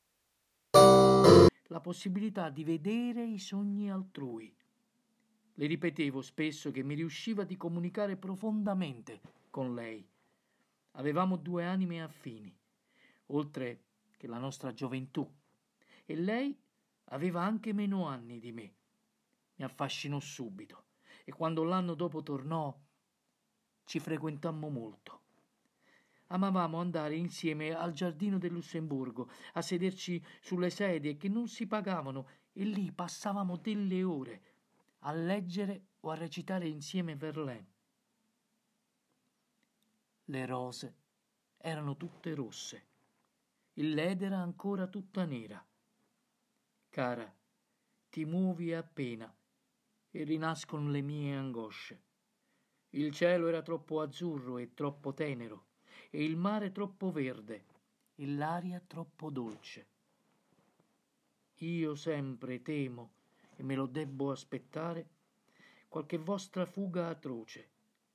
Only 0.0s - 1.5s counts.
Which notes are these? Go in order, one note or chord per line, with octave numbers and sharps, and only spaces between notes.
C2 D5 F#5
F#2 A2 C#3 F3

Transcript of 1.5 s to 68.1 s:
la possibilità di vedere i sogni altrui. Le ripetevo spesso che mi riusciva di comunicare profondamente con lei. Avevamo due anime affini, oltre che la nostra gioventù, e lei aveva anche meno anni di me. Mi affascinò subito e quando l'anno dopo tornò ci frequentammo molto. Amavamo andare insieme al giardino del Lussemburgo, a sederci sulle sedie che non si pagavano e lì passavamo delle ore a leggere o a recitare insieme Verlaine. Le rose erano tutte rosse, il led era ancora tutta nera. Cara, ti muovi appena e rinascono le mie angosce. Il cielo era troppo azzurro e troppo tenero, e il mare troppo verde, e l'aria troppo dolce. Io sempre temo, e me lo debbo aspettare, qualche vostra fuga atroce.